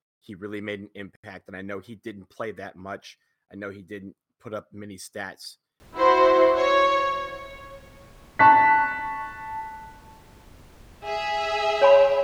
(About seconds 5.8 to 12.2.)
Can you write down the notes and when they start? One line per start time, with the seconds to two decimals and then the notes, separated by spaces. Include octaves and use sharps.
5.96 E4 F#4 C5
6.57 C#5
8.39 A5 C#6 F#6 B6
11.05 G#4 E5
11.82 C#5 G#5 B5